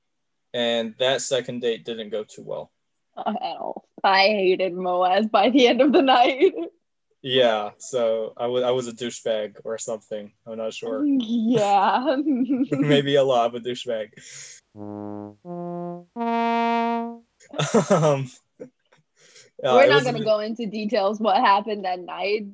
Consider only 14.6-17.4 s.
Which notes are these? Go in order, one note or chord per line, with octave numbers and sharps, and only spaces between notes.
G#2
F3
A#3